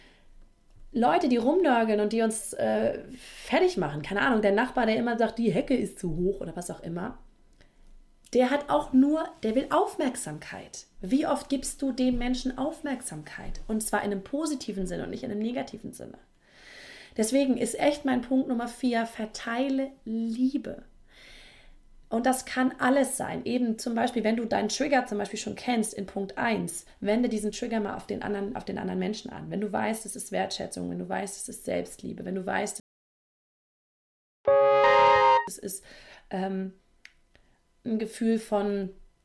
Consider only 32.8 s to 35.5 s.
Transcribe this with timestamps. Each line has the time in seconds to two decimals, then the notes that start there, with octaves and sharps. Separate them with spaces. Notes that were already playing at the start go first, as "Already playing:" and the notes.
34.48 G#4 C#5
34.84 C5 A#5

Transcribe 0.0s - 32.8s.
Leute, die rumnörgeln und die uns äh, fertig machen, keine Ahnung, der Nachbar, der immer sagt, die Hecke ist zu hoch oder was auch immer, der hat auch nur, der will Aufmerksamkeit. Wie oft gibst du dem Menschen Aufmerksamkeit? Und zwar in einem positiven Sinne und nicht in einem negativen Sinne. Deswegen ist echt mein Punkt Nummer vier, verteile Liebe. Und das kann alles sein. Eben zum Beispiel, wenn du deinen Trigger zum Beispiel schon kennst in Punkt 1, wende diesen Trigger mal auf den anderen, auf den anderen Menschen an. Wenn du weißt, es ist Wertschätzung, wenn du weißt, es ist Selbstliebe, wenn du weißt,